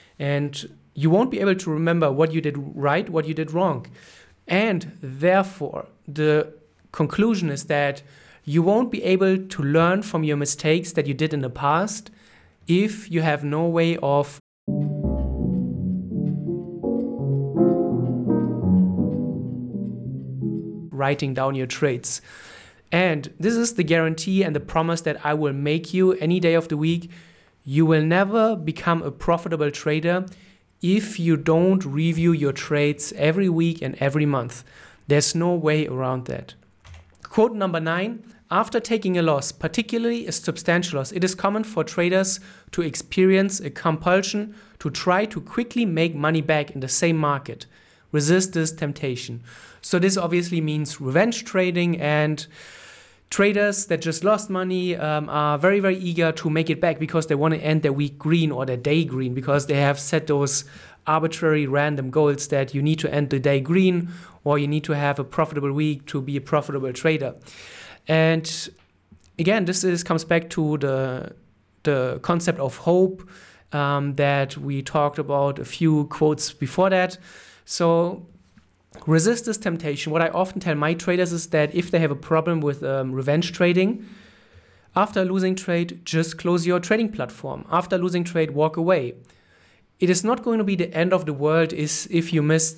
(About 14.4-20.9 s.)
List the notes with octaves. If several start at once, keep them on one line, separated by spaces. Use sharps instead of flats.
D3 G3
C2
C3 D#3 F#3 B3
F#2
D3 F#3 A3
F3
A#3 C#4 F#4 B4
C#3
E3 G#3 C4 F4
B2
G3 A#3 D#4
F#2
D#3 G3 B3
B2
G3 A#3
C3
E3 G#3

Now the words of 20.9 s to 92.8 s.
writing down your trades. And this is the guarantee and the promise that I will make you any day of the week you will never become a profitable trader if you don't review your trades every week and every month. There's no way around that. Quote number nine After taking a loss, particularly a substantial loss, it is common for traders to experience a compulsion to try to quickly make money back in the same market. resist this temptation. So this obviously means revenge trading and traders that just lost money um, are very very eager to make it back because they want to end their week green or their day green because they have set those arbitrary random goals that you need to end the day green or you need to have a profitable week to be a profitable trader. And again this is comes back to the the concept of hope um, that we talked about a few quotes before that. So resist this temptation. What I often tell my traders is that if they have a problem with um, revenge trading, after losing trade, just close your trading platform. After losing trade, walk away. It is not going to be the end of the world is if you miss